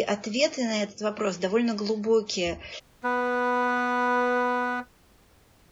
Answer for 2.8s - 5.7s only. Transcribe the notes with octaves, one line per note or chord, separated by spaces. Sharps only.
B3 B4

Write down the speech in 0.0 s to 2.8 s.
ответы на этот вопрос довольно глубокие.